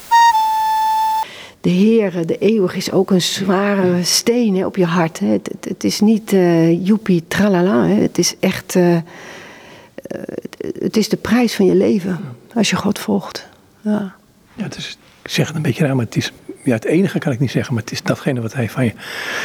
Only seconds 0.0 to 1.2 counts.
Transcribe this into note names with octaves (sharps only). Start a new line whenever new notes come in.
A#5
A5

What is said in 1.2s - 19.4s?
de Heer, de eeuwig, is ook een zware steen hè, op je hart. Hè. Het, het, het, is niet uh, joepie tralala. Hè. Het is echt. Uh, het is de prijs van je leven als je God volgt. Ja. ja het is, ik zeg het een beetje raar, maar het is. Ja, het enige kan ik niet zeggen, maar het is datgene wat hij van je.